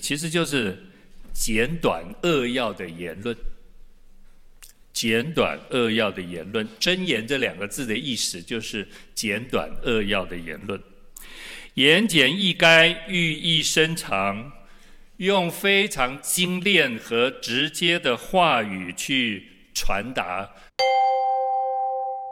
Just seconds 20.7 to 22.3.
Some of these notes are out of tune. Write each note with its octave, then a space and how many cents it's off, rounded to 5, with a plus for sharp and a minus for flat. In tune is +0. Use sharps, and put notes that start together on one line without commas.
C5 +0 G5 +0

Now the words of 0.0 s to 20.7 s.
其实就是简短扼要的言论。简短扼要的言论，箴言这两个字的意思就是简短扼要的言论。言简意赅，寓意深长，用非常精炼和直接的话语去传达